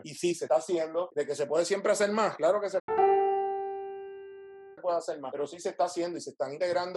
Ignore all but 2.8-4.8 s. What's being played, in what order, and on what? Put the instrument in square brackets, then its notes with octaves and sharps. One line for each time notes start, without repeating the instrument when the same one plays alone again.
[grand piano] A4
G4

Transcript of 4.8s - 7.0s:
puede hacer más, pero sí se está haciendo y se están integrando